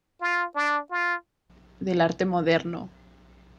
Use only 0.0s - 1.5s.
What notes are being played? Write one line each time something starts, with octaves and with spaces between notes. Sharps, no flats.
F4
D4
F4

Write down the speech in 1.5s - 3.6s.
del arte moderno.